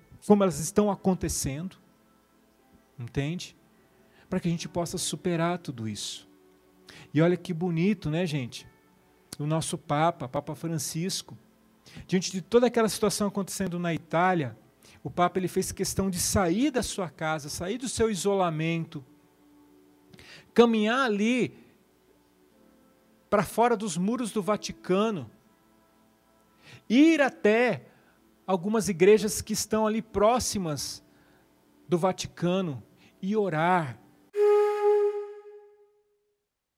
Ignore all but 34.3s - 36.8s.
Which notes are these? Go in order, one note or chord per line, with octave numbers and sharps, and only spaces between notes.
G#4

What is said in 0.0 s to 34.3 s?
como elas estão acontecendo. Entende? Para que a gente possa superar tudo isso. E olha que bonito, né, gente? O nosso Papa, Papa Francisco, diante de toda aquela situação acontecendo na Itália, o Papa ele fez questão de sair da sua casa, sair do seu isolamento, caminhar ali para fora dos muros do Vaticano, ir até algumas igrejas que estão ali próximas do Vaticano e orar